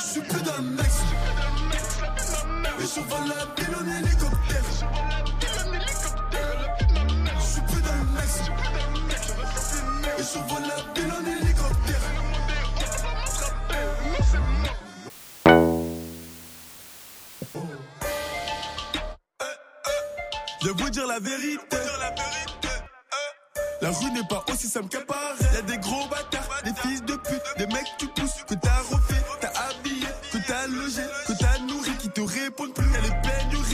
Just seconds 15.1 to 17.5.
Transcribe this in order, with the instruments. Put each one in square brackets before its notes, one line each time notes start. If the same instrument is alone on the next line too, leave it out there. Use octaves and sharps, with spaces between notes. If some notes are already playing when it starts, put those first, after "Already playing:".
[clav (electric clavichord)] E2 F#5